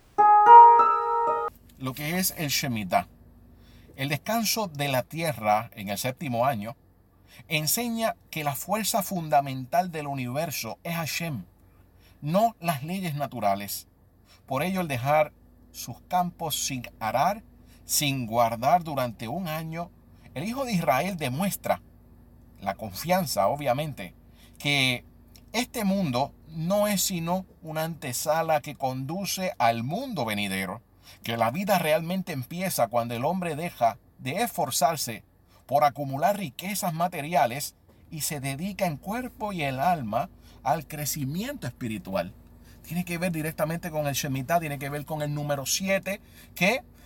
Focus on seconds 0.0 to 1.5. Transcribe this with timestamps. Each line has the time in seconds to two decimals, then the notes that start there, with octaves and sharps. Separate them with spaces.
0.18 G#4
0.46 A#4
0.79 E6
1.27 D#5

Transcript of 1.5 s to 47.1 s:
lo que es el Shemitah. El descanso de la tierra en el séptimo año enseña que la fuerza fundamental del universo es Hashem, no las leyes naturales. Por ello el dejar sus campos sin arar, sin guardar durante un año, el Hijo de Israel demuestra la confianza, obviamente, que este mundo no es sino una antesala que conduce al mundo venidero, que la vida realmente empieza cuando el hombre deja de esforzarse por acumular riquezas materiales y se dedica en cuerpo y el alma al crecimiento espiritual. Tiene que ver directamente con el Shemitah, tiene que ver con el número 7, que